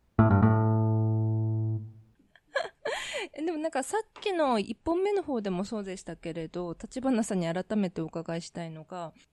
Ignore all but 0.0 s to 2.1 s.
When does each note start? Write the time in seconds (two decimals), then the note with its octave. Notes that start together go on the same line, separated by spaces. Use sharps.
0.19 A2
0.30 G2
0.42 A2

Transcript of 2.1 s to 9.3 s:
えでもなんかさっきの一本目の方でもそうでしたけれど、立花さんに改めてお伺いしたいのが、